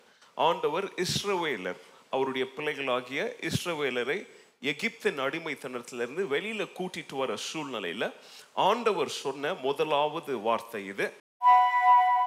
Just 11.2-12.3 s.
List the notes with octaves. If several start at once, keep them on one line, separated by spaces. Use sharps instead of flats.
F#5 B5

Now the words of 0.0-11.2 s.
ஆண்டவர் இஸ்ரவேலர் அவருடைய பிள்ளைகளாகிய இஸ்ரவேலரை எகிப்தின் அடிமைத்தனத்திலிருந்து வெளியில கூட்டிட்டு வர சூழ்நிலையில ஆண்டவர் சொன்ன முதலாவது வார்த்தை இது.